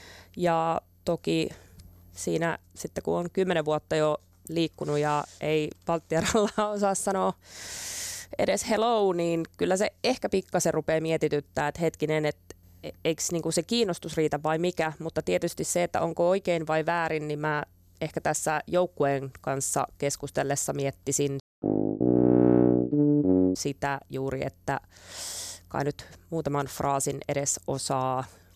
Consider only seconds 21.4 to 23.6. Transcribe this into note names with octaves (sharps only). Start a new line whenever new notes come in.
G#1
B1
D3
F#2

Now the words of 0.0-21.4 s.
Ja toki siinä sitten kun on kymmenen vuotta jo liikkunut ja ei Valttieralla osaa sanoa edes hello, niin kyllä se ehkä pikkasen rupeaa mietityttää, että hetkinen, että eikö niinku se kiinnostus riitä vai mikä, mutta tietysti se, että onko oikein vai väärin, niin mä ehkä tässä joukkueen kanssa keskustellessa miettisin